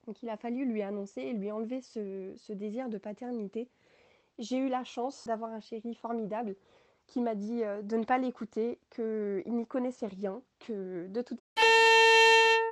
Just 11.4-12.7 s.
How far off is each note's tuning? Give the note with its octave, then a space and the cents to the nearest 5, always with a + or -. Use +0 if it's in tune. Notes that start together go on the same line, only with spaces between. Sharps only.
A4 +45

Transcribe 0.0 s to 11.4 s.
Donc il a fallu lui annoncer et lui enlever ce, ce désir de paternité. J'ai eu la chance d'avoir un chéri formidable qui m'a dit euh, de ne pas l'écouter, qu'il n'y connaissait rien, que de toute